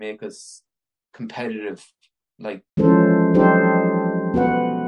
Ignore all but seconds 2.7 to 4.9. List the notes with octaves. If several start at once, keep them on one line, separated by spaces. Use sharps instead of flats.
E3 F3 G#3 C#4 A4 C5
F#3 D4 D#4 G4 A4 C5
B3 F#4 B4 F#5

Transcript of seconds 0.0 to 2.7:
make us competitive like